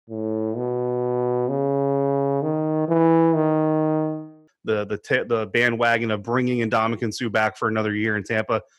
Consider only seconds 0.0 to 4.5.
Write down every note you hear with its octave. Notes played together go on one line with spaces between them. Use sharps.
A2
B2
C#3
D#3
E3
D#3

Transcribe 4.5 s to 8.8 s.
the the the bandwagon of bringing in Ndamukong Suh back for another year in Tampa,